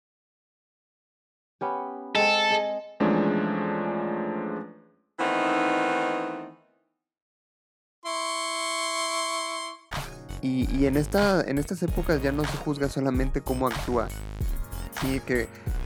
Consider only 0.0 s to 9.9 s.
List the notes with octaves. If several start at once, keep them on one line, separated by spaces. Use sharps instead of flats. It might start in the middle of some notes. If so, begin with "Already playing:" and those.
B3 C#4 G4
G#3 C4 A4
G#4 D#5
E2 F3 G#3 A3 C#4 D4
D#3 E3 A3 B3 C4 D#4
E4 C6 C#6